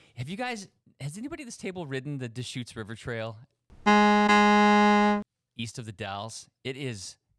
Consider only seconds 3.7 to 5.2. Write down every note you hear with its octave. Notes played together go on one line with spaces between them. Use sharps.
G#3
G#3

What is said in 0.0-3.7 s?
have you guys? Has anybody at this table ridden the Deschutes River Trail